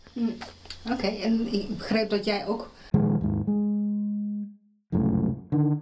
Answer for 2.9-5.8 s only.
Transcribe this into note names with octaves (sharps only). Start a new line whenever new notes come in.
A#2 D#3 F3 G#3
D#2 G#2
G#3
F1 C#2 F#2 A2
D3 D#3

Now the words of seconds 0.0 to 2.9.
Mm. Oké, okay, en ik begrijp dat jij ook